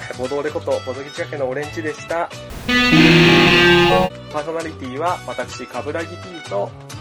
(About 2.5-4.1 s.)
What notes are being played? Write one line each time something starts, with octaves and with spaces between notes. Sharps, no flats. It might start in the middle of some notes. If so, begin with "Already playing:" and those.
B3
E3 B3 D#4 F4
C#3 G3 G#5
F3
A#4 C#5 F#5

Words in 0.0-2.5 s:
ボドーレこと、ボドゲチカケのオレンジでした。